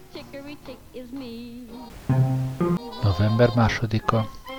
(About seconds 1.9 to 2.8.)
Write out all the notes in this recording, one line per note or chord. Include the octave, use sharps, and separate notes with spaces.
C3
F3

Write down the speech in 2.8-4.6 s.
November másodika.